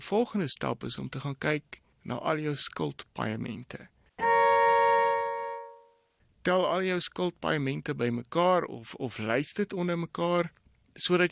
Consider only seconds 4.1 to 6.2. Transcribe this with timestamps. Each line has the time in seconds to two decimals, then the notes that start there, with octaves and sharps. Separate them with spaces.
4.21 A#4 C#5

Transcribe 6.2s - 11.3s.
Tel al jou skuldpaemente bymekaar of of lys dit onder mekaar sodat